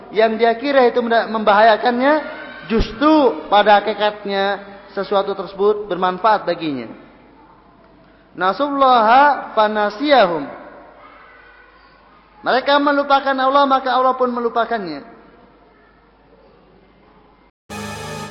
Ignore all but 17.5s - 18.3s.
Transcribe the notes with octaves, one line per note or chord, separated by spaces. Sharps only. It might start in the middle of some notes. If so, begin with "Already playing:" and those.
D#2 G#2 A4 D5 G#5 D#6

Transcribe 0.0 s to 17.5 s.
yang dia kira itu membahayakannya justru pada hakikatnya sesuatu tersebut bermanfaat baginya. Nasullaha fanasiyahum mereka melupakan Allah maka Allah pun melupakannya.